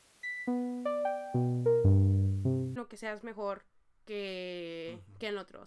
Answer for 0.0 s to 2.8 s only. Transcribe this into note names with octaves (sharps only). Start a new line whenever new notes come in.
B6
B3
D5
G5
B2
A#4
G2
C3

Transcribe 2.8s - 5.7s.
lo que seas mejor que, que en otro. O